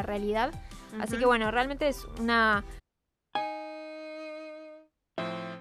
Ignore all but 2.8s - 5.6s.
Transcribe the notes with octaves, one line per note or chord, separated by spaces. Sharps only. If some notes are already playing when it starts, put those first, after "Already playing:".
D#4 G#5
A2 F3 C4 E5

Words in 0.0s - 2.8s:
realidad. Así que bueno, realmente es una